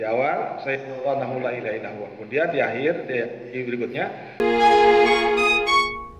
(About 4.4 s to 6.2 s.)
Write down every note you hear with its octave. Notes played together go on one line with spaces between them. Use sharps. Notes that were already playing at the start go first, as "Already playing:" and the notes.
Already playing: A#3 F4 G#4
G#5
C#6
D#6
C#6